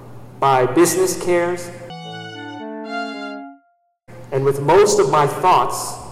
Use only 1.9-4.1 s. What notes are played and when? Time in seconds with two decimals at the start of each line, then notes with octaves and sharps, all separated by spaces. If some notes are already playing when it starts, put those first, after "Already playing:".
Already playing: E3 F#5
2.04 A2
2.32 D4
2.59 A3
2.86 C#4 F5
3.13 G#3